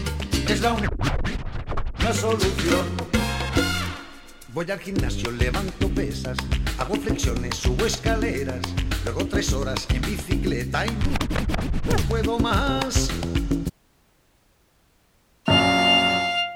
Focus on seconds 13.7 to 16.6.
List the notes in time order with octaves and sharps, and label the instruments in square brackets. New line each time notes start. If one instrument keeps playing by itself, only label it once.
[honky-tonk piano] A#1 F#2 [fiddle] F5 F6